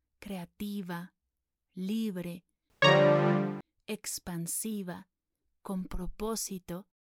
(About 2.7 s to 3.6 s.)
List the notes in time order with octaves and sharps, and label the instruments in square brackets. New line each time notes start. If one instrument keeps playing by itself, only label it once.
[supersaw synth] D3 F3 G3 [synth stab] C#5 A#5 [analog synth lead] D5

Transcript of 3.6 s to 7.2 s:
expansiva, con propósito,